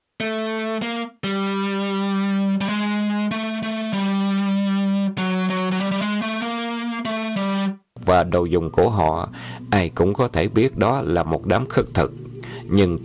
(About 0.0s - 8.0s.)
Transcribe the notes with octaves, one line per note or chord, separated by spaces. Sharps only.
A3
A#3
G3
G3
G#3
A3
A3
G3
F#3
F#3
F#3
G3
G3
G#3
A3
A#3
A3
G3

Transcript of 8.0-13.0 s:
và đồ dùng của họ, ai cũng có thể biết đó là một đám khất thực. Nhưng